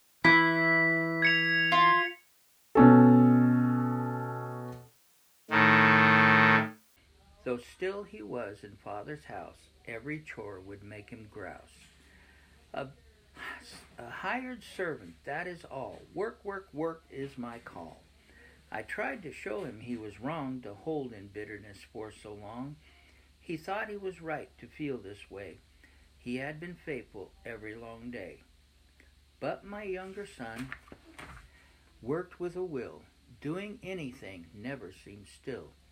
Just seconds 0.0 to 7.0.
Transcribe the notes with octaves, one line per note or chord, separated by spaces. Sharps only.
E3 E4 B6
G#6 C#7 F7
F4
B2 C#4 A4
A2 D#3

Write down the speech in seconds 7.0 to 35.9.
Though still he was in father's house, every chore would make him grouse. A a hired servant, that is all. Work, work, work is my call. I tried to show him he was wrong to hold in bitterness for so long. He thought he was right to feel this way. He had been faithful every long day. But my younger son worked with a will, doing anything, never seemed still.